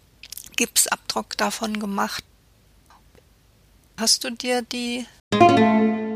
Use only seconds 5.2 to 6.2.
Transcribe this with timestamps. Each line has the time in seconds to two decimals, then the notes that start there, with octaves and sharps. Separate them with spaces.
5.32 G#3
5.40 F4
5.49 C#4
5.57 A3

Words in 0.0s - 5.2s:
Gipsabdruck davon gemacht. Hast du dir die